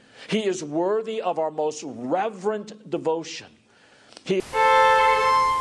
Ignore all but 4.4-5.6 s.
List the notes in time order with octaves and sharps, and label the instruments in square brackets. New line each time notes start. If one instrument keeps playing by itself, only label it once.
[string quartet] A4 C5
[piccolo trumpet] C6